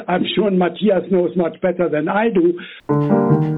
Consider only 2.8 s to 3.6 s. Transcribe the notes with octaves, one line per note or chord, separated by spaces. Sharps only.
D3
G3 A#3
D#3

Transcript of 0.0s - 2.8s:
I'm sure Matthias knows much better than I do,